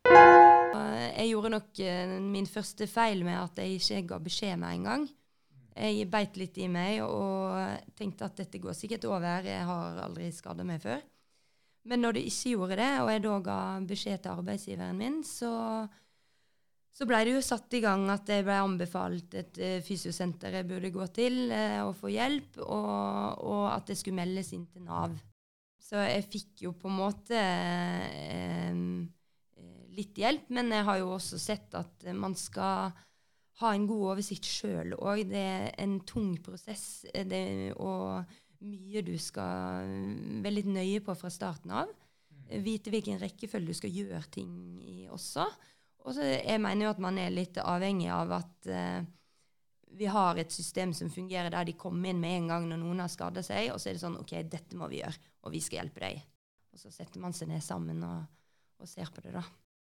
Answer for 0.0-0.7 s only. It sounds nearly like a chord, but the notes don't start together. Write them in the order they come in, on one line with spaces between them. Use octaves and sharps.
B4 F4 G#5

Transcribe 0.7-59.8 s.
jeg gjorde nok eh, min første feil med at jeg ikke ga beskjed med en gang. Jeg beit litt i meg og tenkte at dette går sikkert over, jeg har aldri skada meg før. Men når det ikke gjorde det, og jeg da ga beskjed til arbeidsgiveren min, så, så ble det jo satt i gang at jeg ble anbefalt et uh, fysiosenter jeg burde gå til uh, og få hjelp, og, og, at det skulle meldes inn til Nav. Så jeg fikk jo på en måte uh, litt hjelp, men jeg har jo også sett at man skal ha en god oversikt sjøl òg. Det er en tung prosess. Det, og mye du skal være litt nøye på fra starten av. Mm. Vite hvilken rekkefølge du skal gjøre ting i også. Og så jeg mener jo at man er litt avhengig av at uh, vi har et system som fungerer der de kommer inn med en gang når noen har skada seg, og så er det sånn OK, dette må vi gjøre, og vi skal hjelpe deg. Og så setter man seg ned sammen og, og ser på det, da.